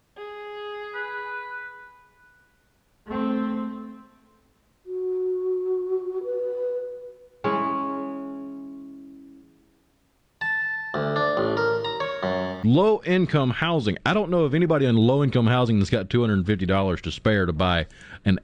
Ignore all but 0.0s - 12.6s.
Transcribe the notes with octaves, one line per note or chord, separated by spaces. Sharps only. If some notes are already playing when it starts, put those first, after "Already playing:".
G#4
B4
A3 C4
F#4
B4
E3 G#3 C#4
A5
D2
D4
A1
A#4
A#5
C#5
F#2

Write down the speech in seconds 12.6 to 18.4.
low income housing, I don't know of anybody in low income housing that's got $250 to spare to buy an